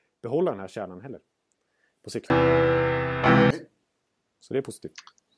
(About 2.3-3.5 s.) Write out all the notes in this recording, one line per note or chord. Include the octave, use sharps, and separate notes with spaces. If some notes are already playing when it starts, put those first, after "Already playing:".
Already playing: E2 C3 E3
C#2 C3 E3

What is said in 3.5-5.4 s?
Nej. Så det är positivt.